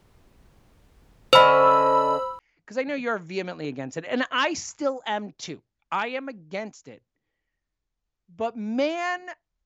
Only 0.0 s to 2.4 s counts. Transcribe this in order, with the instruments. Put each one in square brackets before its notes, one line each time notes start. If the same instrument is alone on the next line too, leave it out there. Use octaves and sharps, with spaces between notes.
[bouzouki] D3 C#4 D#5 [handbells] C5 [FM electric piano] B5 E6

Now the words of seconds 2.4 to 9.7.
because I know you're vehemently against it, and I still am too. I am against it, but man,